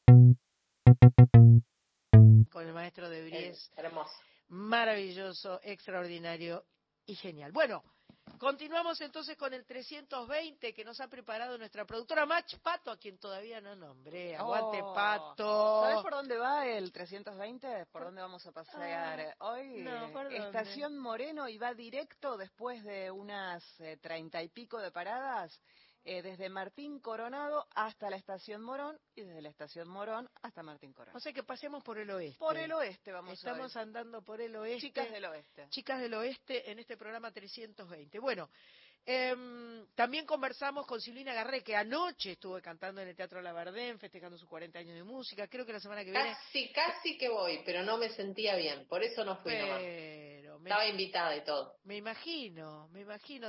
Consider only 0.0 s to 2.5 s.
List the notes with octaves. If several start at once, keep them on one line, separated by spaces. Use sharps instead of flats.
B2
B2
B2
B2
A#2
A2